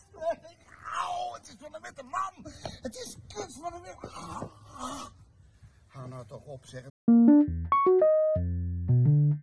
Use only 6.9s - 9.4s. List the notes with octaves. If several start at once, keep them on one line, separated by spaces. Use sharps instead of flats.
A#3
D4
E2
C#6
F#4
D#5
F2
B2
D3